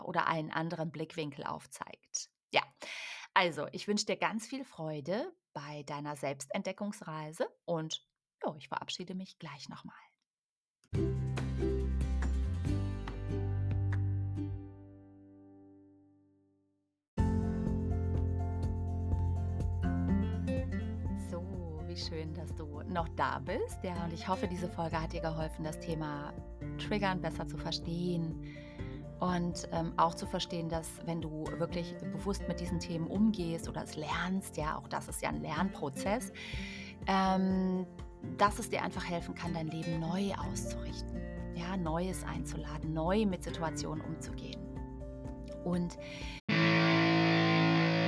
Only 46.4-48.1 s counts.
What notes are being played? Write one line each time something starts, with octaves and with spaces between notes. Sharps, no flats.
E3 A3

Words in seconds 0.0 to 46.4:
oder einen anderen Blickwinkel aufzeigt. Ja, also ich wünsche dir ganz viel Freude bei deiner Selbstentdeckungsreise und jo, ich verabschiede mich gleich nochmal. Schön, dass du noch da bist. Ja, und ich hoffe, diese Folge hat dir geholfen, das Thema Triggern besser zu verstehen und ähm, auch zu verstehen, dass wenn du wirklich bewusst mit diesen Themen umgehst oder es lernst, ja, auch das ist ja ein Lernprozess, ähm, dass es dir einfach helfen kann, dein Leben neu auszurichten, ja, Neues einzuladen, neu mit Situationen umzugehen. Und